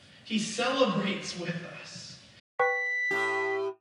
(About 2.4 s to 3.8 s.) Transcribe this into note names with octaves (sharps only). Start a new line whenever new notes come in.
B4 G5 C#6 B6
A2 G4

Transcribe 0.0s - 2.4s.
He celebrates with us.